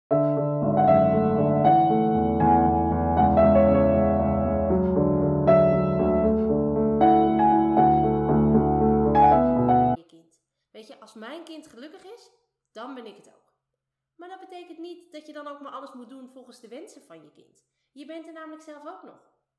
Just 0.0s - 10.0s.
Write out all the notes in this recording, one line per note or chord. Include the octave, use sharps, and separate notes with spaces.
D3 E5
D3
G#1
F#5
F#2 E5
A3
D3
E3 F#5
A3
E2
E2 G#5
E2
E2
C#2 F#5
E5
C#2
C#5
C#3
C#5
C#2
C#2
C#2
F#3
D3
D3
F#3 E5
F#3
D2
A3
D3
A3
E4 F#5
A3
G#5
E4
D2 F#5
A3
D2
D2
A3
D3
G#5
F#5
B3 E5
B2
F#5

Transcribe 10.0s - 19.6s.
je kind. Weet je, als mijn kind gelukkig is, dan ben ik het ook. Maar dat betekent niet dat je dan ook maar alles moet doen volgens de wensen van je kind. Je bent er namelijk zelf ook nog.